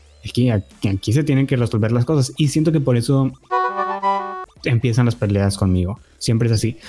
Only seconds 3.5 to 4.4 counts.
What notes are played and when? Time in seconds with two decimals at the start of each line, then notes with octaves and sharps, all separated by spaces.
3.51 F#4 B4
3.64 B4
3.69 G3
3.77 D5
3.85 G3 A5
4.02 G3 B5
4.19 F#4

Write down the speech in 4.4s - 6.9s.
empiezan las peleas conmigo. Siempre es así.